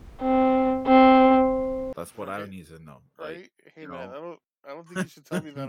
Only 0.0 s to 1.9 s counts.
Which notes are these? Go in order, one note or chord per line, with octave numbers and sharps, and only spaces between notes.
C4
C4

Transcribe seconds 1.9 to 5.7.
That's what I need to know. Like, Right? hey you man, know. I don't I don't think you should tell me that.